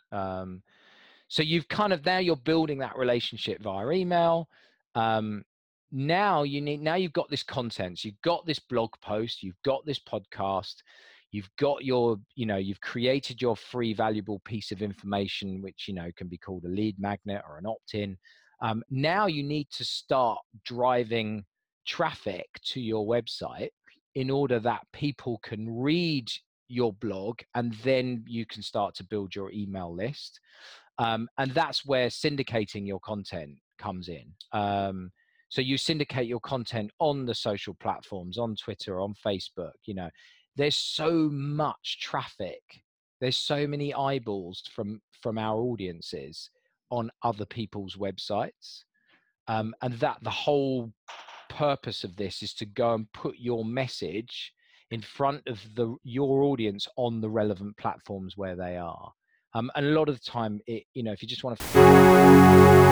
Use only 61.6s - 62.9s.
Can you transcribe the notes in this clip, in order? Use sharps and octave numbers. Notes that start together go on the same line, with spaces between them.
F#2 C#3 F#3 F#4 G#4